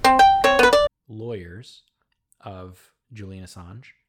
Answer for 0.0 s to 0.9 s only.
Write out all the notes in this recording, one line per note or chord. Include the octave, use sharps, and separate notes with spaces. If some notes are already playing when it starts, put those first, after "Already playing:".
C4
G5
C4 C#5
B3 B4
D5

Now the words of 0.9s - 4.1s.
lawyers of Julian Assange